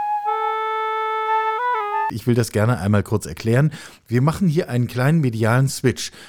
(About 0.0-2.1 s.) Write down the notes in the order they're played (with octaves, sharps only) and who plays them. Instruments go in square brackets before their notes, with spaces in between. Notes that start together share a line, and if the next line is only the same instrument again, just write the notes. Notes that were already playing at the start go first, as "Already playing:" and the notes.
Already playing: [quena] G#5
[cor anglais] A4
[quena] A5
[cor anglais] B4 [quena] B5
[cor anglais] A4
G#4
[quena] A5